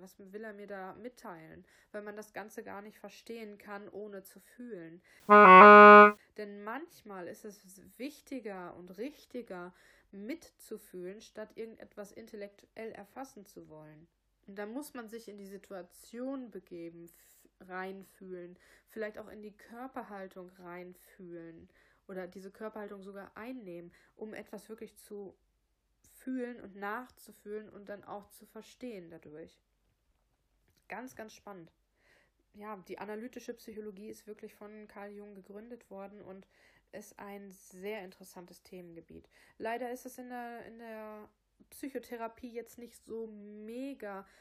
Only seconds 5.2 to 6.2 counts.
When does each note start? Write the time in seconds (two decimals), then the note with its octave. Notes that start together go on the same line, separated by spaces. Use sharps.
5.30 G#3
5.45 F#3
5.61 G#3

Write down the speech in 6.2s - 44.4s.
Denn manchmal ist es wichtiger und richtiger, mitzufühlen, statt irgendetwas intellektuell erfassen zu wollen. Und da muss man sich in die Situation begeben, reinfühlen, vielleicht auch in die Körperhaltung reinfühlen oder diese Körperhaltung sogar einnehmen, um etwas wirklich zu fühlen und nachzufühlen und dann auch zu verstehen dadurch. Ganz, ganz spannend. Ja, die analytische Psychologie ist wirklich von Carl Jung gegründet worden und ist ein sehr interessantes Themengebiet. Leider ist es in der, in der Psychotherapie jetzt nicht so mega